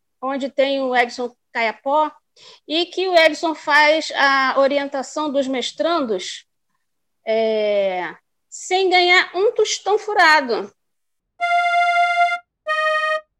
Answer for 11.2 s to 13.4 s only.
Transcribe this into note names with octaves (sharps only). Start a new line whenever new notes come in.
F5
D#5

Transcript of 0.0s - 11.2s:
onde tem o Edson Caiapó, e que o Edson faz a orientação dos mestrandos é, sem ganhar um tostão furado,